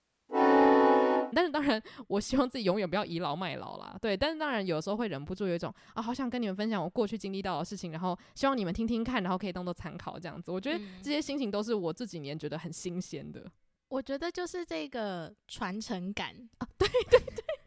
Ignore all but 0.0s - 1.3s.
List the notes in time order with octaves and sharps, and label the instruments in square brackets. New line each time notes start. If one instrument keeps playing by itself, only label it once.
[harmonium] C4 C#4 D#4 F#4 A4 B4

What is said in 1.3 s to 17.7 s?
但是当然，我希望自己永远不要倚老卖老啦。对，但是当然有时候会忍不住有一种啊，好想跟你们分享我过去经历到的事情，然后希望你们听听看，然后可以当做参考这样子。我觉得这些心情都是我这几年觉得很新鲜的。我觉得就是这个传承感啊，对对对，